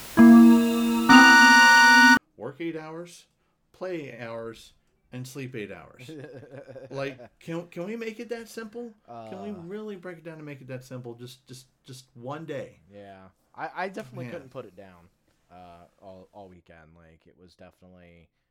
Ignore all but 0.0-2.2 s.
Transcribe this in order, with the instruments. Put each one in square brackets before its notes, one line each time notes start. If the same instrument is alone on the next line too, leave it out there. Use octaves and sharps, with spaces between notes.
[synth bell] A#3 E4
[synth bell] B3 C4 F7 [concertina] A#5 D6 F#6